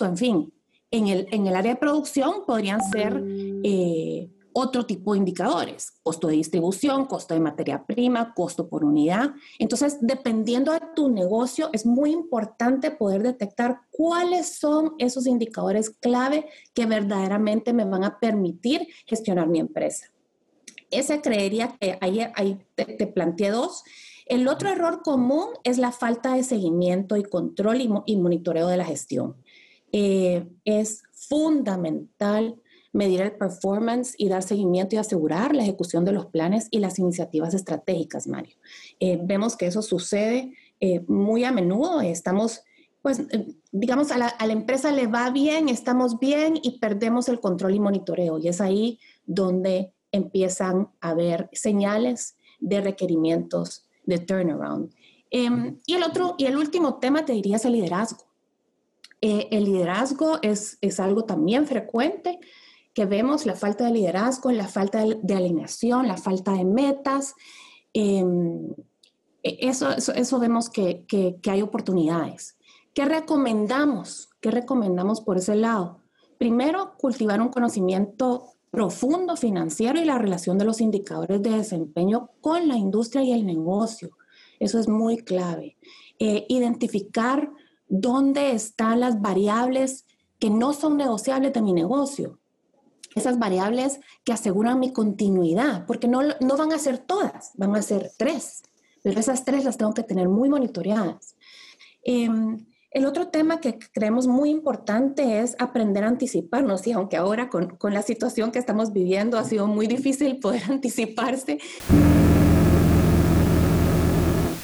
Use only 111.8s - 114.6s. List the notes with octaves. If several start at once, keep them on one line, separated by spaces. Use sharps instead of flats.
D#1 E2 G#2 D4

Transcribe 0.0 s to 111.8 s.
en fin. En el, en el área de producción podrían ser eh, otro tipo de indicadores, costo de distribución, costo de materia prima, costo por unidad. Entonces, dependiendo de tu negocio, es muy importante poder detectar cuáles son esos indicadores clave que verdaderamente me van a permitir gestionar mi empresa. Ese creería que ahí, te planteé dos. El otro error común es la falta de seguimiento y control y, monitoreo de la gestión. Eh, es fundamental medir el performance y dar seguimiento y asegurar la ejecución de los planes y las iniciativas estratégicas, Mario. Eh, vemos que eso sucede eh, muy a menudo. Estamos, pues, digamos, a la, a la empresa le va bien, estamos bien y perdemos el control y monitoreo. Y es ahí donde empiezan a haber señales de requerimientos de turnaround. Em, y el otro, y el último tema te diría es el liderazgo. Eh, el liderazgo es, es, algo también frecuente que vemos, la falta de liderazgo, la falta de, alineación, la falta de metas. Em, e, eso, eso, vemos que, que, que hay oportunidades. ¿Qué recomendamos? ¿Qué recomendamos por ese lado? Primero, cultivar un conocimiento profundo financiero y la relación de los indicadores de desempeño con la industria y el negocio. Eso es muy clave. Eh, identificar dónde están las variables que no son negociables de mi negocio. Esas variables que aseguran mi continuidad, porque no, no van a ser todas, van a ser tres, pero esas tres las tengo que tener muy monitoreadas. Em, el otro tema que creemos muy importante es aprender a anticiparnos y aunque ahora con, la situación que estamos viviendo ha sido muy difícil poder anticiparse,